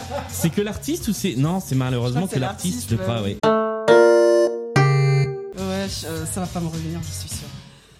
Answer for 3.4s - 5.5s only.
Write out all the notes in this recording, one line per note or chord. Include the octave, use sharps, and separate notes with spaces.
A3
A#3 F4 D5
C#3 G4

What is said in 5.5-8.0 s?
Ouais, je- ça va pas me revenir, je suis sûre.